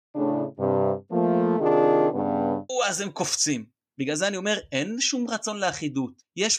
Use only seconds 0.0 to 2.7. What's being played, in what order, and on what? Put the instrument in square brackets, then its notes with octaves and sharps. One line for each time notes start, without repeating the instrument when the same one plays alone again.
[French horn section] A2 C#3 D4
G2 C3
F3 A3 A#3
C3 D#3 D4 D#4 F4 G#4
G2 C#3 B3